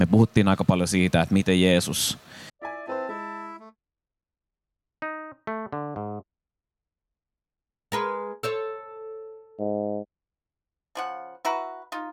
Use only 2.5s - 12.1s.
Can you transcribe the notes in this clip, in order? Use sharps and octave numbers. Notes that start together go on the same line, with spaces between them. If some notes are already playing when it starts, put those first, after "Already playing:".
E4 D5 E5 G#5
C4 E4 B4 C5 A5
G#3 E4 E5
A3
D#4
A3
D3
G#2
G#3 A#4 B4
A4 C5 C#5
G#2
C#3 F3 F#5
E4 F#4 B4 A#5
D#4 F4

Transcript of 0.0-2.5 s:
Me puhuttiin aika paljon siitä, että miten Jeesus